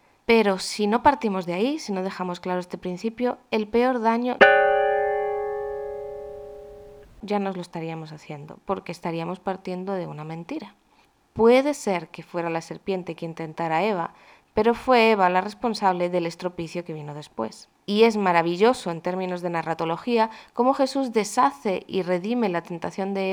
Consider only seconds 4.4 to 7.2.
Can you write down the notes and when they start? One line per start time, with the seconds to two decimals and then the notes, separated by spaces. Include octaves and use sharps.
4.41 G#4 C#5 D5 G5 F#6